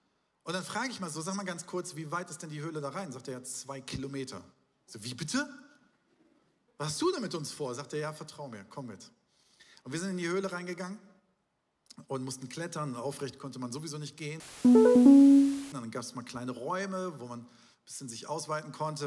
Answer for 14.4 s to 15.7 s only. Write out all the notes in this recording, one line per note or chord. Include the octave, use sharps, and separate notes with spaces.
B3
A4
B4
B3
C#4